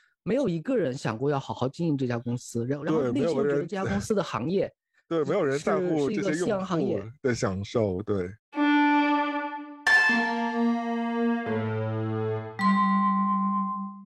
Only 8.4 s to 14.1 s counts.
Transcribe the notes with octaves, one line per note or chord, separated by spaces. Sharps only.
D4
A5 C6
A#3
A2
G3 C6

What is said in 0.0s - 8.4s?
没有一个人想过要好好经营这家公司，然后然后内心觉得这家公司的行业，对，没有人在乎这些用户的享受，对。